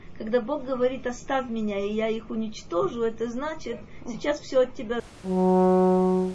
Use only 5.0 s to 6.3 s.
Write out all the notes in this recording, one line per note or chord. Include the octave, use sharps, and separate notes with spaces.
F#3